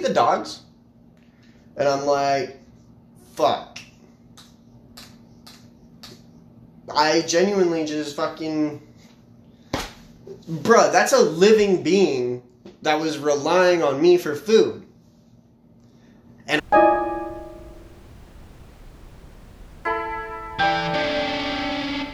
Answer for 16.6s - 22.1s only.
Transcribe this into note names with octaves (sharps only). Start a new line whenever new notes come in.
E4 F4 D5 D#5 G#5
E4 A4 B5
E3 D5 G5
C#4 D4 D5